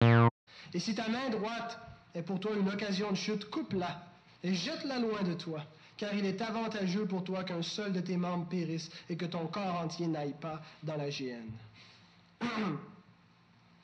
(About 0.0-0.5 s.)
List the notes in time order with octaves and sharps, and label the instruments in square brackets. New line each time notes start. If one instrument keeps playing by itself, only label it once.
[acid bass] A#2